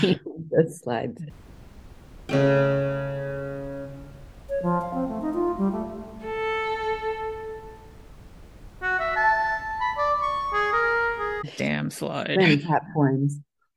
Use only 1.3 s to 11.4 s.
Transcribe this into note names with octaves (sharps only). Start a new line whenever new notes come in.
C#3 A3 G5
C#5
F3
F5
C4
A3
D#4
F4
G3
A3
A4
F#4
E5
A5
B5
D5
C#6
G#4
A#4
G#4